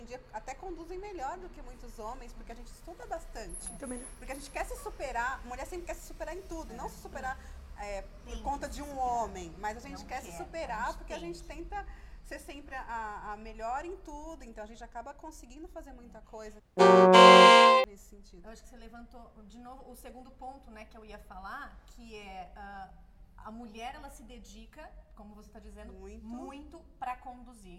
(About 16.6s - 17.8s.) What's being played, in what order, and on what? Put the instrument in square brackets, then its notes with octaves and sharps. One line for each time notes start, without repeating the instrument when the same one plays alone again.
[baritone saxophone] A#2 [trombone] F#3 [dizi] G4
[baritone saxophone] A#3 [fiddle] G4 C5 [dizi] C6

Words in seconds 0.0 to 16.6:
dia até conduzem melhor do que muitos homens, porque a gente estuda bastante. Melhor. Porque a gente quer se superar, a mulher sempre quer se superar em tudo, não se superar é, por conta de um homem, mas a gente Não quer se quer, superar a porque a tem gente tenta ser sempre a, a melhor em tudo, então a gente acaba conseguindo fazer muita coisa